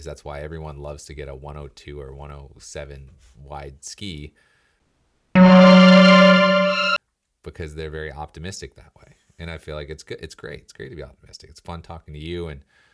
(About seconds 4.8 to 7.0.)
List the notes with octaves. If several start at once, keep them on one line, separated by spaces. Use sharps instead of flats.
F#3 D5 C6 F6
E6 F6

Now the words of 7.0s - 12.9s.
because they're very optimistic that way. And I feel like it's good. It's great. It's great to be optimistic. It's fun talking to you and,